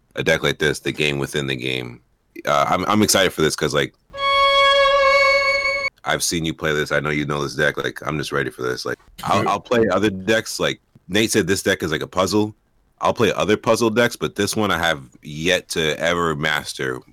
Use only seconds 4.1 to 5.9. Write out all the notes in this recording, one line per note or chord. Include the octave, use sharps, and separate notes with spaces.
C#5 C#6
C#7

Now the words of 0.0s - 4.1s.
a deck like this, the game within the game. Uh, I'm I'm excited for this because like